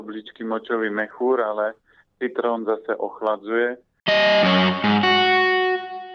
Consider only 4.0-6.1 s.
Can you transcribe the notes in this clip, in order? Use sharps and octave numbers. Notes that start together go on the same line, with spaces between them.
G3 D#5
F#2 C#5
G#2
F#4